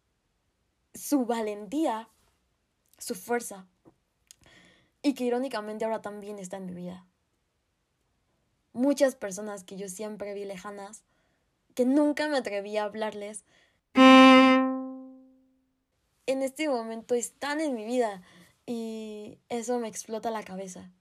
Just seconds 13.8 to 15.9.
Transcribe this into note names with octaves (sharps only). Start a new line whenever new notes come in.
C4